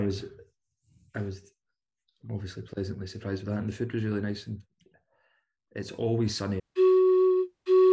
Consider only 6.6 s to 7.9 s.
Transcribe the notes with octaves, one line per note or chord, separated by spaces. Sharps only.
F#4
F#4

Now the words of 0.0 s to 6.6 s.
was, I was obviously pleasantly surprised with that, and the food was really nice. And it's always sunny